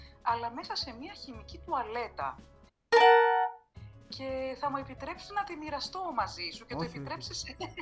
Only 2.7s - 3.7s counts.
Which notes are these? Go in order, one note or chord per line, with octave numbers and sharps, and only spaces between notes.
A#4 F#5 A5